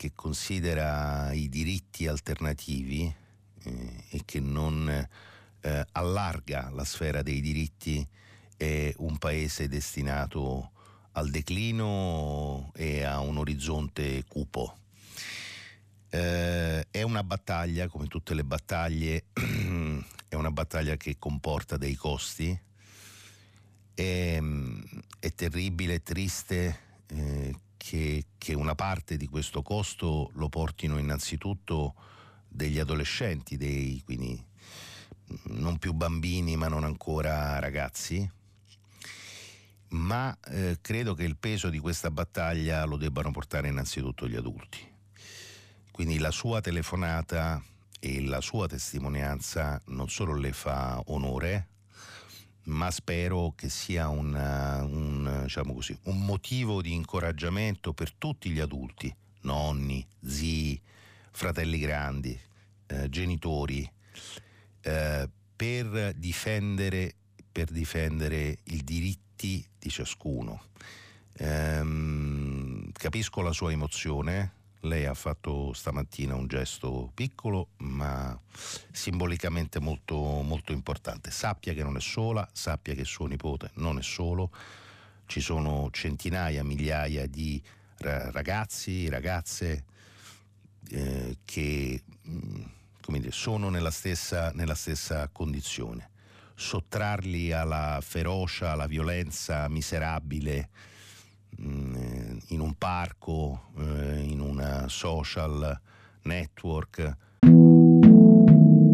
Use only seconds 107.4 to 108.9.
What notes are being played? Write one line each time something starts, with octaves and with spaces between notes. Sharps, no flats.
E3 B3
F#3 A3
D#3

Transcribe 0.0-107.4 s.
che considera i diritti alternativi eh, e che non eh, allarga la sfera dei diritti è un paese destinato al declino e a un orizzonte cupo. Eh, è una battaglia, come tutte le battaglie, è una battaglia che comporta dei costi. È, è terribile, triste eh, che, che una parte di questo costo lo portino innanzitutto degli adolescenti, dei, quindi non più bambini ma non ancora ragazzi, ma eh, credo che il peso di questa battaglia lo debbano portare innanzitutto gli adulti. Quindi la sua telefonata e la sua testimonianza non solo le fa onore, ma spero che sia una, un, diciamo così, un motivo di incoraggiamento per tutti gli adulti, nonni, zii, fratelli grandi, eh, genitori, eh, per difendere, per difendere diritto diritti di ciascuno. Ehm, capisco la sua emozione, lei ha fatto stamattina un gesto piccolo ma simbolicamente molto, molto importante. Sappia che non è sola, sappia che suo nipote non è solo, ci sono centinaia, migliaia di ragazzi, ragazze eh, che mm, dire, sono nella stessa, nella stessa condizione sottrarli alla ferocia, alla violenza miserabile mm, eh, in un parco, eh, in una social network,